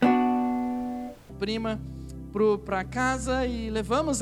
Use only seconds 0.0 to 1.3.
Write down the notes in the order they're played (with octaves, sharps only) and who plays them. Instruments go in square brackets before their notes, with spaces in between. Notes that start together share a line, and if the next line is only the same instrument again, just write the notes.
[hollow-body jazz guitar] B3 D4 F#4